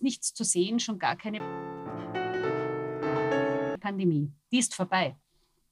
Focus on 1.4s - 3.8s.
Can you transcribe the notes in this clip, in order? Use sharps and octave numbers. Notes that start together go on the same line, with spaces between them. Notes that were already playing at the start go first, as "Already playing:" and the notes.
Already playing: C#2 C#3 F3 A4 A5
A#1 A2 F3
F#4 F#5
F#4
C2 C3 D#3 A4
C#2 C3 D#3 A4
A4
C#4 C#5